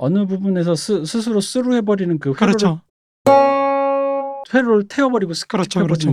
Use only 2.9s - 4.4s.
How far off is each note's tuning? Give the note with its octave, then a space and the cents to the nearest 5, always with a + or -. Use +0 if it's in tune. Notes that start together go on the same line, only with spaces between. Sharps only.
C#4 -10